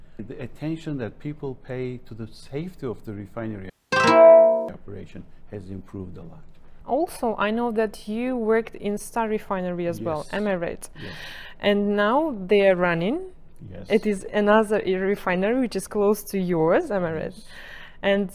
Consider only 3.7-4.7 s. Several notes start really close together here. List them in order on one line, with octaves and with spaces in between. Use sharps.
C5 G4 E5 A#3 E4